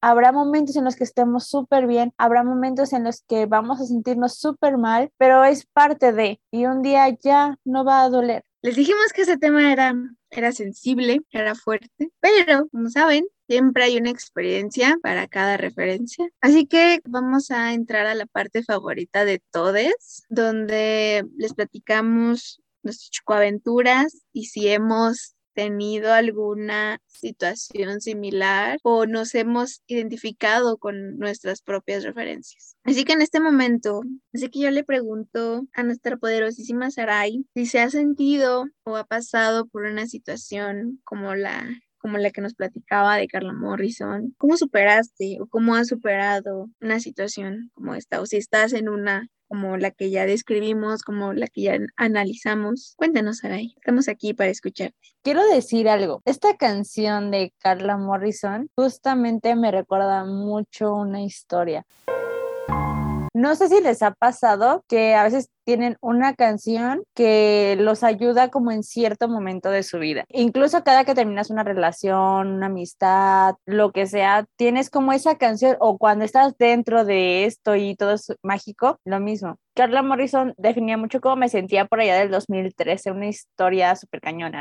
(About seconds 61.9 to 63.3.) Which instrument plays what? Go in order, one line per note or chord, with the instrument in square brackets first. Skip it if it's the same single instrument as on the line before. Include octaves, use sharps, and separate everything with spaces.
[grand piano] A#4 C5
[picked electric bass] D2 [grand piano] G#5 C6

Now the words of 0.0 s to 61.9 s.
Habrá momentos en los que estemos súper bien, habrá momentos en los que vamos a sentirnos súper mal, pero es parte de, y un día ya no va a doler. Les dijimos que ese tema era, era sensible, era fuerte, pero como saben, siempre hay una experiencia para cada referencia. Así que vamos a entrar a la parte favorita de todos, donde les platicamos nuestras chocoaventuras y si hemos tenido alguna situación similar o nos hemos identificado con nuestras propias referencias. Así que en este momento, así que yo le pregunto a nuestra poderosísima Sarai si se ha sentido o ha pasado por una situación como la como la que nos platicaba de Carla Morrison. ¿Cómo superaste o cómo has superado una situación como esta? O si estás en una como la que ya describimos, como la que ya analizamos. Cuéntanos, Saray. Estamos aquí para escucharte. Quiero decir algo. Esta canción de Carla Morrison justamente me recuerda mucho una historia.